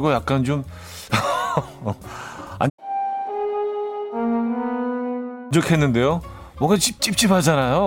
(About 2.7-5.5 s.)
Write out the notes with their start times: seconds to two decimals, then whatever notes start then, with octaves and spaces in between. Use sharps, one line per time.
2.82 G5
3.30 G#4
4.13 A#3
4.47 B3